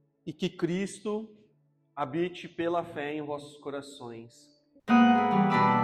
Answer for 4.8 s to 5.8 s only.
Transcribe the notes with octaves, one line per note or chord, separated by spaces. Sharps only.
G#2 A#3 B3 F#5 D#6 F#6
E4 G#4
E3 G3
B2 D4 A5 B5 D6 E6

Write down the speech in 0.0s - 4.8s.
e que Cristo habite pela fé em vossos corações,